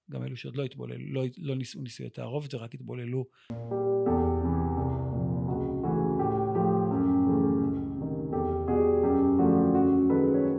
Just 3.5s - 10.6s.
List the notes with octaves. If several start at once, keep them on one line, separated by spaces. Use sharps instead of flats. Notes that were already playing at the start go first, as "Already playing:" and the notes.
Already playing: A#2
G3 G4
E2 G4 A4
C3 E3
C2
A#2 F3
C#2 F#4
C#3 E3 A3 F#4
A2 G4
F3 A3 G4
F#2
C#3 E3 A3
C#2
C3 D#3
E2 G4 A4
B2 G3 F#4 G#4
F#2 G4
D3 F3 A3 F#4
F#2 F#4
D#3 G#3 A4 B4
C#5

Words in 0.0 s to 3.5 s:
גם אלו שעוד לא התבוללו, לא, לא נישאו נישואי תערובת ורק התבוללו